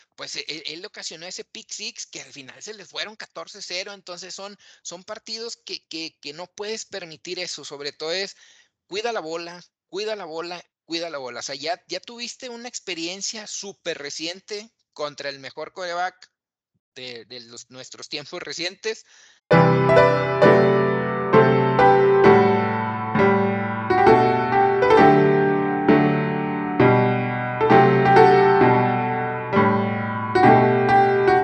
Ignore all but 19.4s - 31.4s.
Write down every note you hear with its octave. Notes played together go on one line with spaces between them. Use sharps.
C3 E3 G3 B4 D5
E5
B4 D5
C3 F#3 A3 B4 D5
C3 F#3 A3 A4 C5
G4 B4
A2 G3 F#4 A4
A2 G3
F#4
G4
B2 A3 F#4 A4
G4
B4
A4
D3 F#3 A3 G4
D3 F#3 A3
B2 G3
A4
C3 F#3 A3 G4
G4
F#4 A4
B2 G3
A2 G3
F#4
B2 A3 G4
G4
F#4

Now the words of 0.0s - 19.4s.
pues e, él, le ocasionó ese pick six que al final se les fueron 14-0, entonces son, son partidos que, que, que, no puedes permitir eso, sobre todo es cuida la bola, cuida la bola, cuida la bola, o sea, ya, ya tuviste una experiencia súper reciente contra el mejor coreback de, de los, nuestros tiempos recientes